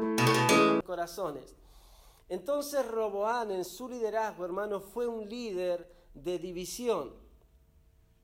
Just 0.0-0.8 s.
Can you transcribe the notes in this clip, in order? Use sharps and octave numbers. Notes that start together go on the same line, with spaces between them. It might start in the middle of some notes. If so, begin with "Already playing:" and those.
Already playing: A3 E4 A4
B2
A2
B2
E3 G#3 A3 C#4